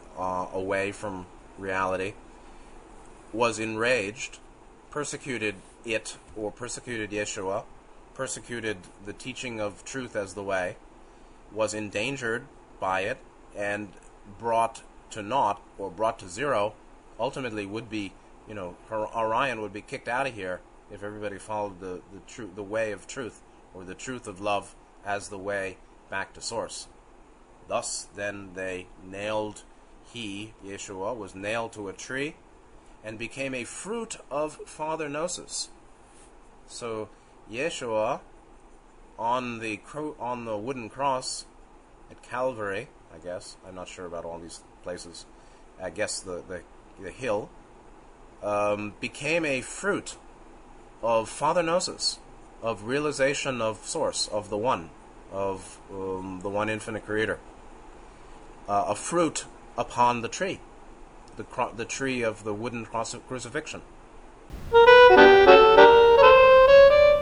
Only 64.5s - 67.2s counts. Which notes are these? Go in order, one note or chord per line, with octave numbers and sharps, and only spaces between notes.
A#4
B4
F#4
B3 D4 G4
C#4 F#4 A4
D4 G4 A#4
C#5
A4 C5
C#5
D5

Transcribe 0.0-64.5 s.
uh, away from reality, was enraged, persecuted it or persecuted Yeshua, persecuted the teaching of truth as the way, was endangered by it, and brought to naught or brought to zero, ultimately would be, you know, Orion would be kicked out of here if everybody followed the the true the way of truth or the truth of love as the way back to source. Thus, then they nailed he Yeshua was nailed to a tree and became a fruit of Father Gnosis. So Yeshua on the cro- on the wooden cross at Calvary, I guess I'm not sure about all these places. I guess the the, the hill um, became a fruit of Father Gnosis, of realization of Source, of the One, of um, the One Infinite Creator. Uh, a fruit upon the tree, the, cro- the tree of the wooden cross- crucifixion.